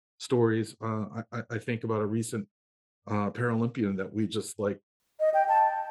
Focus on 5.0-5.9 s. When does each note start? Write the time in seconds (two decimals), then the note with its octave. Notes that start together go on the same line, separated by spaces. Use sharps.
5.20 D#5
5.34 G5
5.48 A5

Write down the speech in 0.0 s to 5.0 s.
stories uh i, I think about a recent uh paralympian that we just like